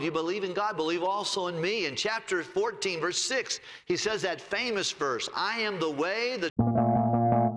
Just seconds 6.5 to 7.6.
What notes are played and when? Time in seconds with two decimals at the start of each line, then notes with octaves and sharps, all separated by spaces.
6.59 A#2 A3
6.67 A#3
6.75 A#2 A3
6.96 A#2
7.13 A#2 A#3
7.31 A#2 A3